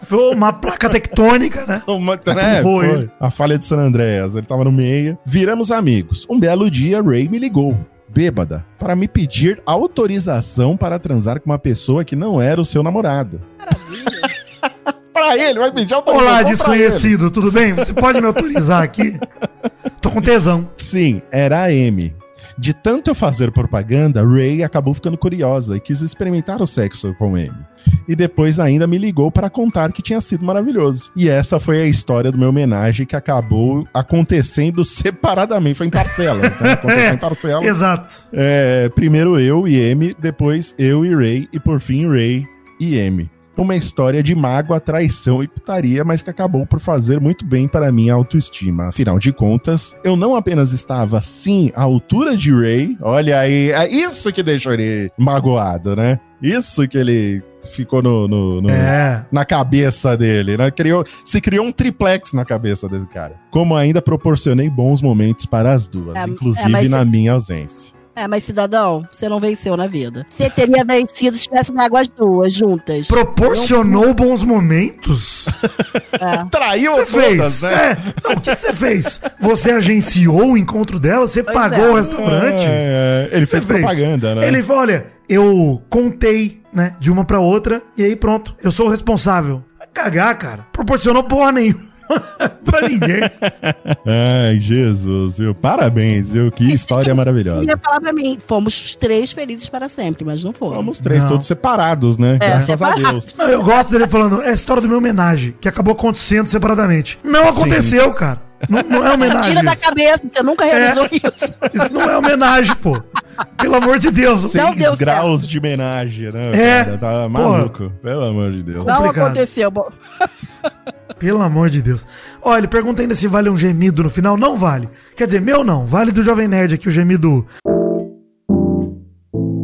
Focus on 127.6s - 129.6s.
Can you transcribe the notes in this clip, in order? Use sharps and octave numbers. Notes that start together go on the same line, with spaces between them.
F3 A3 E4 G4 D5
F2 D3 G3 D4 F4
A2 E3 A3 C4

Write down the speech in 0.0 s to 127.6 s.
Foi uma placa tectônica, né? é, uma, né, Foi. foi. A falha de San Andreas. Ele tava no meio. Viramos amigos. Um belo dia, Ray me ligou. Bêbada, para me pedir autorização para transar com uma pessoa que não era o seu namorado. Maravilha. Pra ele, vai pedir autorização. Olá, desconhecido, tudo bem? Você pode me autorizar aqui? Tô com tesão. Sim, era a Amy. De tanto eu fazer propaganda, Ray acabou ficando curiosa e quis experimentar o sexo com Amy. E depois ainda me ligou para contar que tinha sido maravilhoso. E essa foi a história do meu homenagem que acabou acontecendo separadamente. Foi em parcelas, né? Aconteceu em parcelas. Exato. É, primeiro eu e Amy, depois eu e Ray, e por fim Ray e Amy. Uma história de mágoa, traição e putaria, mas que acabou por fazer muito bem para a minha autoestima. Afinal de contas, eu não apenas estava, sim, à altura de Ray, olha aí, é isso que deixou ele magoado, né? Isso que ele ficou no, no- no- É. na cabeça dele, né? Criou, se criou um triplex na cabeça desse cara. Como ainda proporcionei bons momentos para as duas, É, inclusive é, na se- minha ausência. É, mas cidadão, você não venceu na vida. Você teria vencido se tivesse água as duas juntas. Proporcionou bons momentos? É. Traiu Você todas, fez? né? É. Não, o que você fez? Você agenciou o encontro dela? Você Pois pagou é. o restaurante? É, ele fez fez. propaganda, né? Ele falou: olha, eu contei, né, de uma pra outra, e aí pronto, eu sou o responsável. Vai cagar, cara. Proporcionou porra nenhuma pra ninguém. Ai, Jesus, viu? Parabéns, viu? Que história Ele maravilhosa. ia falar pra mim, fomos os três felizes para sempre, mas não foram. Vamos três, Não. todos separados, né? É, Graças separados. a Deus. Não, eu gosto dele falando, é a história do meu homenagem, que acabou acontecendo separadamente. Não aconteceu, cara. Não, não é homenagem. Tira da cabeça, você nunca realizou isso. Isso não é homenagem, pô. Pelo amor de Deus. Não Seis deu graus de homenagem, né? É. Cara, tá maluco. Pelo amor de Deus. Não Complicado. aconteceu. Bom, Pelo amor de Deus. Ó, ele pergunta ainda se vale um gemido no final. Não vale. Quer dizer, meu não. Vale do Jovem Nerd aqui, o gemido.